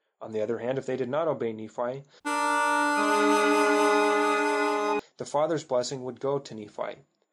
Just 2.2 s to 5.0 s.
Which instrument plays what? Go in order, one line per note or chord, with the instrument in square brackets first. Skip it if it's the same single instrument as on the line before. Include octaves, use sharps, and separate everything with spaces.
[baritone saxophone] D4 [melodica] A#4
[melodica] G#3 D#6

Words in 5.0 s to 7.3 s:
the father's blessing would go to Nephi.